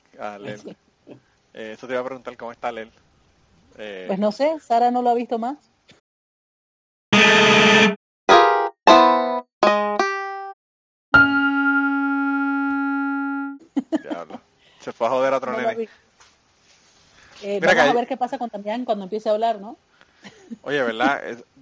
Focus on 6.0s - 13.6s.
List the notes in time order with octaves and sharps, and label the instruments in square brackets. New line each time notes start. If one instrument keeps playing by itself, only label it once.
[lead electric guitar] G#3 A3
[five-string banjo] F4 G4 G#4 A#4 B4
B3 E4 C5 A5
G#3 D#5
G4
[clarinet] C#4 [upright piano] F6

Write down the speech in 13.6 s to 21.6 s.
diablo. Se fue a joder a otro No nene. Eh, vamos a hay- ver qué pasa con Damián cuando empiece a hablar, ¿no? Oye, ¿verdad? Es-